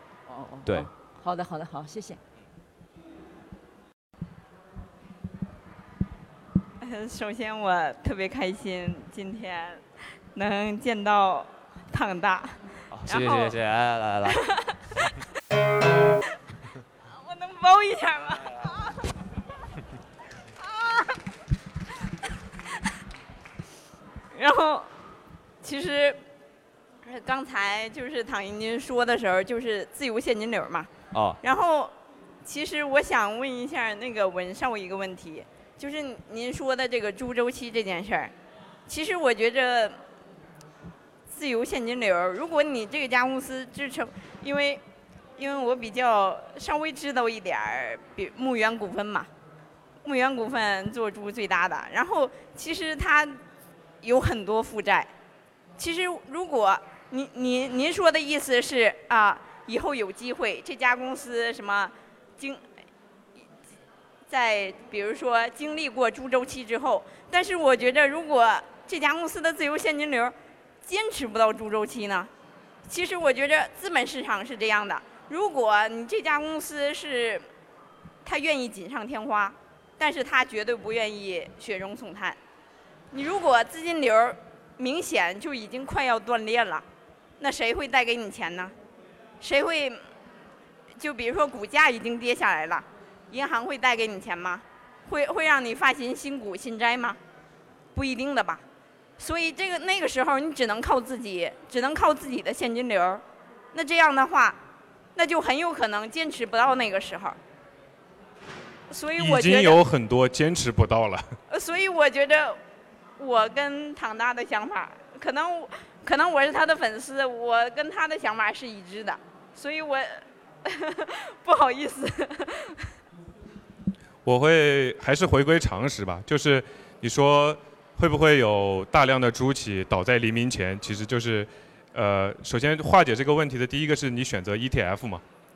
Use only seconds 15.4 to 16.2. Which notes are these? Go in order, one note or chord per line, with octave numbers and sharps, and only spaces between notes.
C#3 G#3
C#3 E3 G#3 E4